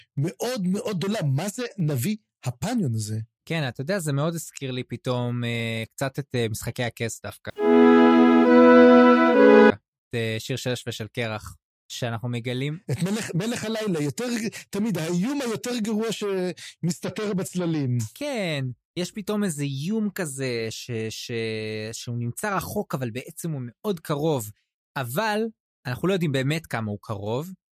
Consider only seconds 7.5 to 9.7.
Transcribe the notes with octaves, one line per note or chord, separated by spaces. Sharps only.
B3 E4 G#4
B3 E4 B4
A3 C#4 G#4 B4